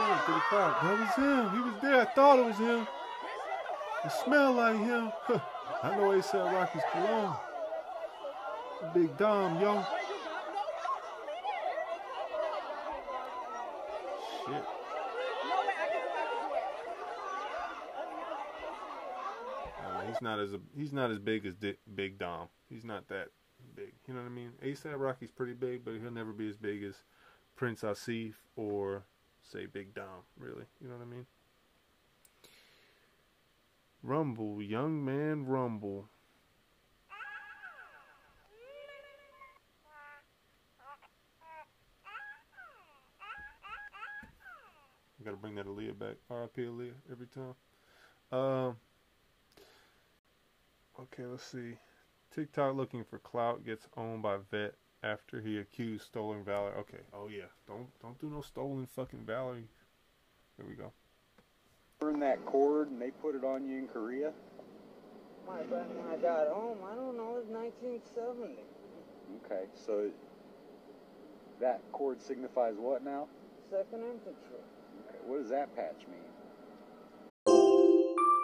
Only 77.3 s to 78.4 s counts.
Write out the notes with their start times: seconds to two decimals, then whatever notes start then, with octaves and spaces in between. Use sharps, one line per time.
77.46 E4 F4 G4 C5
78.18 D6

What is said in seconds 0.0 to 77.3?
in to the crowd. That was him. He was there. I thought it was him. It smelled like him. I know ASAP Rocky's cologne. Big Dom, yo. Shit. He's not as he's not as big as Big Dom. He's not that big. You know what I mean? ASAP Rocky's pretty big, but he'll never be as big as Prince Asif or say Big Dom. Really, you know what I mean? Rumble, young man, rumble. I gotta bring that Aaliyah back. RIP Aaliyah every time. Um, Okay, let's see. TikTok looking for clout gets owned by vet after he accused stolen valor. Okay. Oh yeah. Don't don't do no stolen fucking valor. There we go. Burn that cord and they put it on you in Korea. My, but when I got home, I don't know, it was 1970. Okay, so that cord signifies what now? Second infantry. Okay, what does that patch mean?